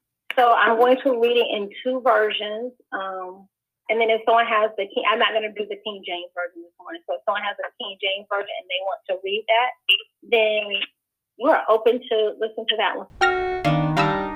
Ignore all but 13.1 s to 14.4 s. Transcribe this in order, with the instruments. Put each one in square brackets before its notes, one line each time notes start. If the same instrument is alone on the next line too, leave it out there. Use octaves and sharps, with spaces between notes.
[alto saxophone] F#4 [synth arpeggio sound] G5 F6 A#6
[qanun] D#3 B3 [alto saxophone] D4 [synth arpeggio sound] F5
[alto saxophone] G3 [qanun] D4 D#4 A#4 [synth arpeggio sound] F5 B5 E6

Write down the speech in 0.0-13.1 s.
So I'm going to read it in two versions. Um, and then if someone has the King, I'm not going to do the King James version this morning. So if someone has a King James version and they want to read that, then we're open to listen to that one.